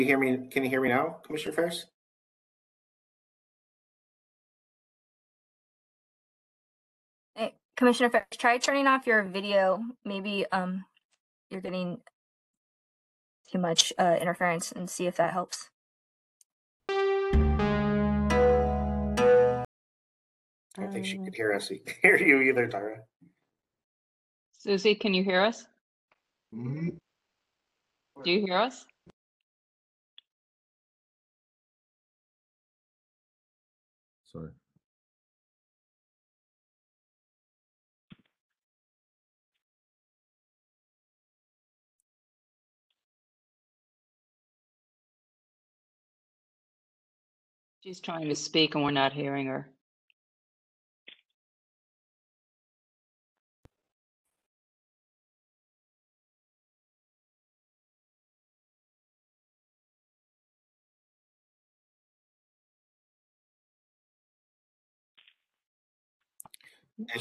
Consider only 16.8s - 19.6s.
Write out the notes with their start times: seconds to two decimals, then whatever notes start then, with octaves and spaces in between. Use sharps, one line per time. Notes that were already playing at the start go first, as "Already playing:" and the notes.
16.89 G4
17.33 D2
17.59 G#3
18.30 B3 E4
19.17 B2 B3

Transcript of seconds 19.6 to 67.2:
I don't think she Um, could hear us, hear you either, Tyra. Susie, can you hear us? Mhm. Do you hear us? She's trying to speak and we're not hearing her. If